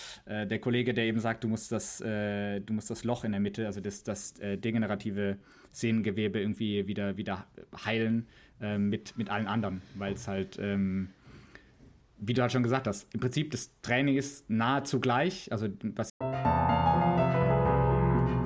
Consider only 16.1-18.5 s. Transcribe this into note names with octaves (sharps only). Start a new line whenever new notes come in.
C3 E5
F5
E2 A5
G#5
E2 F5
G#5
F3
F5
C3 E5
B4
C2
G#4
C2 G#4
F3
B2